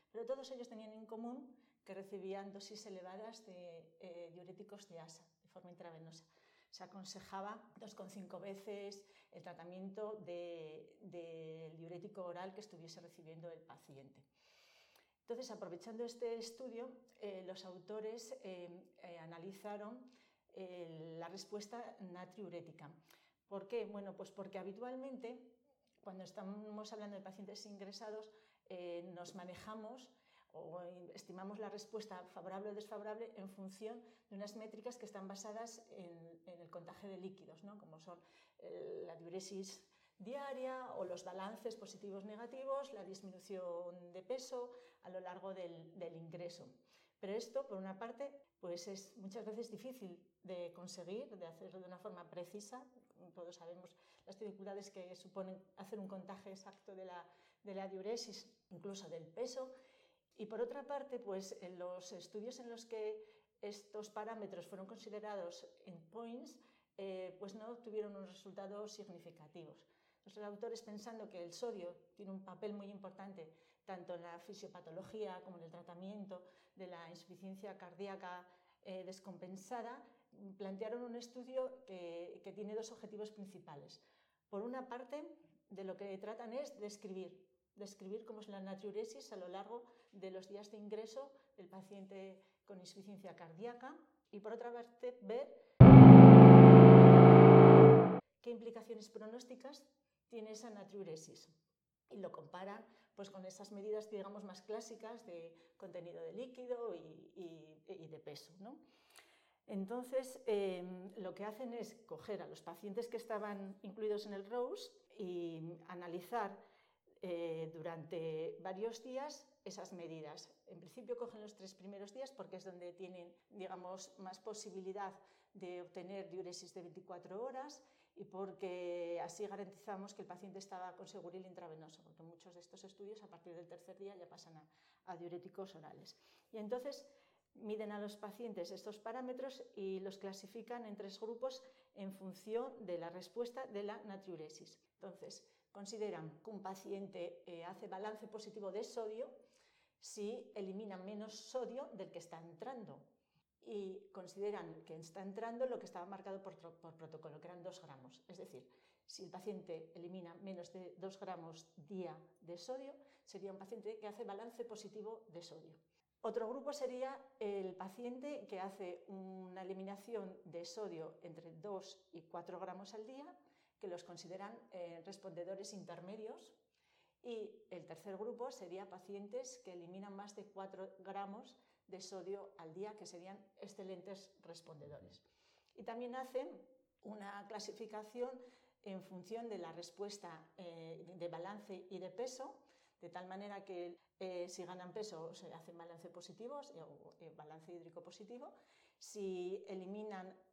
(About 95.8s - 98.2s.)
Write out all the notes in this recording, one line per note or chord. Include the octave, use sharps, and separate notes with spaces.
C3 F#3 G#3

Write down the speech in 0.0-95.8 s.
Pero todos ellos tenían en común que recibían dosis elevadas de eh, diuréticos de ASA de forma intravenosa se aconsejaba 2,5 veces el tratamiento del diurético oral que estuviese recibiendo el paciente. Entonces, aprovechando este estudio, eh, los autores eh, eh, analizaron la respuesta natriurética. ¿Por qué? Bueno, pues porque habitualmente, cuando estamos hablando de pacientes ingresados, nos manejamos o estimamos la respuesta favorable o desfavorable en función de unas métricas que están basadas en, el contagio de líquidos, ¿no? como son eh, la diuresis diaria o los balances positivos negativos, la disminución de peso a lo largo del, ingreso. Pero esto, por una parte, pues es muchas veces difícil de conseguir, de hacerlo de una forma precisa. Todos sabemos las dificultades que suponen hacer un contagio exacto de la, de la diuresis, incluso del peso. Y por otra parte, pues en los estudios en los que estos parámetros fueron considerados endpoints, eh, pues no tuvieron unos resultados significativos. Los autores, pensando que el sodio tiene un papel muy importante tanto en la fisiopatología como en el tratamiento de la insuficiencia cardíaca eh, descompensada, plantearon un estudio que, que tiene dos objetivos principales. Por una parte, de lo que tratan es describir describir cómo es la natriuresis a lo largo de los días de ingreso del paciente con insuficiencia cardíaca y por otra parte ver